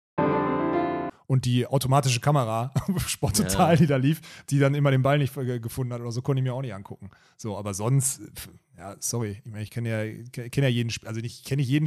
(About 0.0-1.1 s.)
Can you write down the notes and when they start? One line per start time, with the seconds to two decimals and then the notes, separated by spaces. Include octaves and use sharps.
0.18 F2 D3 G3 C4 D4
0.31 D4
0.46 C4
0.59 E4
0.73 F4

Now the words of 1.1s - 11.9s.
Und die automatische Kamera, Sport Total, Ja. die da lief, die dann immer den Ball nicht äh, gefunden hat oder so, konnte ich mir auch nicht angucken. So, aber sonst, ja, sorry. Ich meine, ich kenne ja, ich kenne ja jeden, also nicht, ich kenne nicht jeden